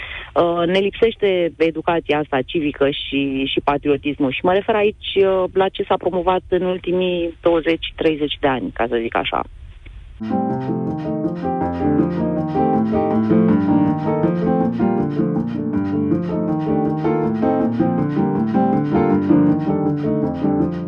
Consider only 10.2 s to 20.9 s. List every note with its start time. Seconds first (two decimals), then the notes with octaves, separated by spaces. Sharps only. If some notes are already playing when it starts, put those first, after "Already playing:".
Already playing: A2
10.30 G3 C4
10.49 C3
10.67 F3 A3
10.86 D#3
11.04 A3 D#4
11.24 F3
11.42 C4 G4
11.61 F2
11.80 D3 A3 D4 G4
11.98 F3
12.17 A#3 D#4
12.36 D#3
12.55 A3 C4 G4
12.73 A2
12.92 A3 D#4 G4
13.11 A2
13.30 F3 A3
13.48 G2
13.67 D#3 A#3 D4
13.86 D#3
14.04 A#3 D#4 A4
14.23 F3
14.42 A3 C4
14.60 A#2
14.79 G3 A#3 F4
14.98 D3
15.16 F3 A3
15.36 A#2
15.54 A3 D4
15.73 G2
15.92 D3 A3
16.11 F3
16.29 A3 D#4 A4
16.48 D#3
16.66 A3 D4 G4
16.85 D#3
17.04 A#3 F4 A4
17.23 A2
17.42 A3 C4 D#4 A4
17.60 A#2
17.79 F3 C4
17.98 D3
18.16 G3 A#3
18.35 A2
18.54 G3 C4
18.72 D3
18.92 G3 A#3 F4 A4
19.10 G2
19.29 D3 F3 A#3 D4
19.48 D#3
19.66 G3 D4 A4
19.85 D3
20.04 A3 D#4
20.22 F2
20.41 D3 G3 D4 A4
20.60 F3